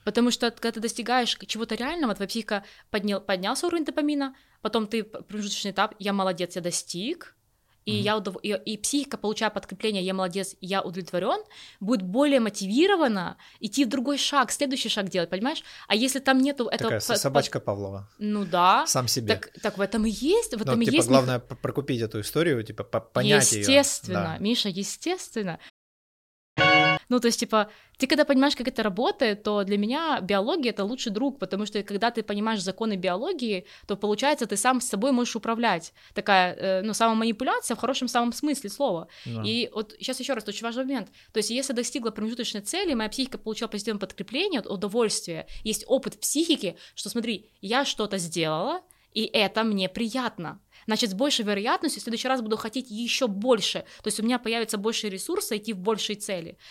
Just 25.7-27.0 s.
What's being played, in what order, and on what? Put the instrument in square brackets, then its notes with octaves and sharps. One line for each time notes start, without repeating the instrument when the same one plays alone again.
[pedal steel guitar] D#3 F#5 [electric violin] C#5